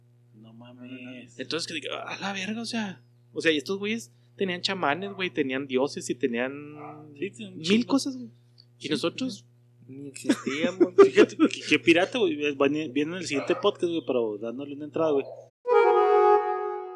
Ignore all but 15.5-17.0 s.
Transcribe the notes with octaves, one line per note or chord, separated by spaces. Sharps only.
B4
G#4 A#4
F#4 G#4
F#4 G#4